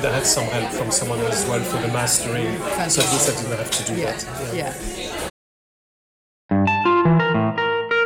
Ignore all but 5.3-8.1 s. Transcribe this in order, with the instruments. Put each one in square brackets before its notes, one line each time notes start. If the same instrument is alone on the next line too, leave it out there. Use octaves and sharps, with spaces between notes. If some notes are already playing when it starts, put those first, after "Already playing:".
[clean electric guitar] G2
A5
F4
E3
A#4
A2
A#4
A#4